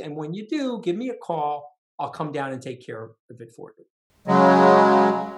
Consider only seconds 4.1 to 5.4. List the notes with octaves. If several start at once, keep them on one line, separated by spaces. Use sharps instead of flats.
C#3 F#3 G#3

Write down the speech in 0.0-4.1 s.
And when you do, give me a call. I'll come down and take care of it for you.